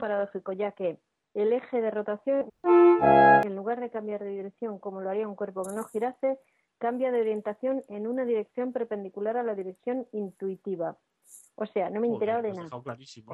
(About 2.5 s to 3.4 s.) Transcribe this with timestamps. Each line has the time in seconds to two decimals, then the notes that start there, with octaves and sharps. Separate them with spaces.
2.65 F4 A4
3.01 C#2 E5 F5 G#5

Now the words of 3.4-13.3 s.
en lugar de cambiar de dirección como lo haría un cuerpo que no girase, cambia de orientación en una dirección perpendicular a la dirección intuitiva. O sea, no me he pues enterado de has nada. clarísimo.